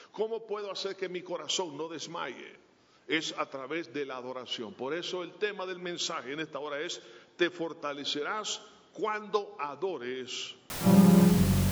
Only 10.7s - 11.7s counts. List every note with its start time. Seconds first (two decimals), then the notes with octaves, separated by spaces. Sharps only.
10.82 G#2 C#3 F3 G3
11.32 F#1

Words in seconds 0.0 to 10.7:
¿Cómo puedo hacer que mi corazón no desmaye? Es a través de la adoración. Por eso el tema del mensaje en esta hora es, te fortalecerás cuando adores